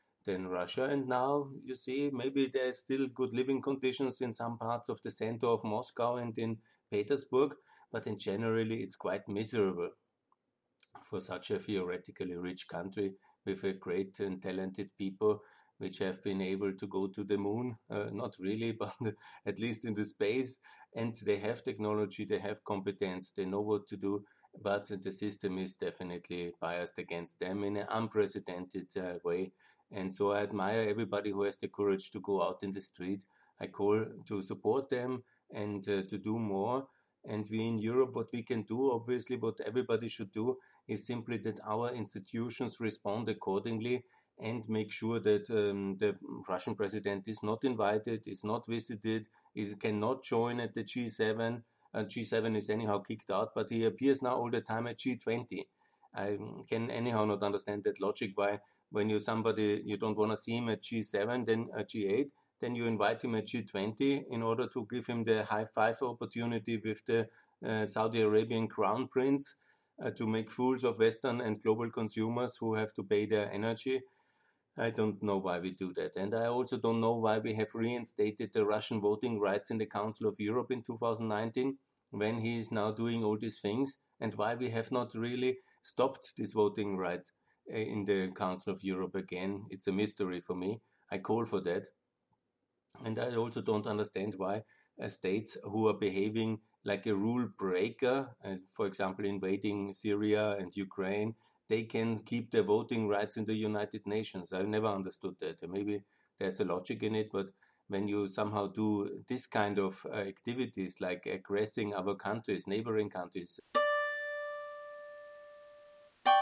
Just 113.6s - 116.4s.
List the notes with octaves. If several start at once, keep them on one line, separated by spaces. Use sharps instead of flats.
D5 D6
D5 G5 C#6